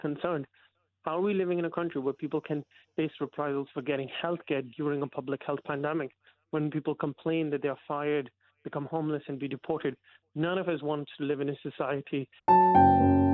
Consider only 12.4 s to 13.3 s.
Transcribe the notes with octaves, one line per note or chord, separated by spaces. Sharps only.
F#3 A5
F#1 G5
F#2